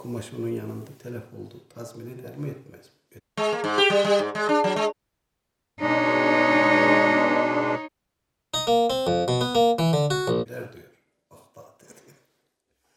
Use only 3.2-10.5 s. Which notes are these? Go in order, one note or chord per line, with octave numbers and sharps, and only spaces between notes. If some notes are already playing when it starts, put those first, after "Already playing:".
G#3
A#3
G#2
G4
G3
G3
G#2
G#3
D4
F#3
G#3
B2 G#3 D4 D#4 C#5
D#4
A#3
C4
F2
B2
B3
A#3
E3
D3
F#4
A#1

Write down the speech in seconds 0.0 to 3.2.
Kumaş onun yanında telef oldu. Tazmin eder mi etmez mi?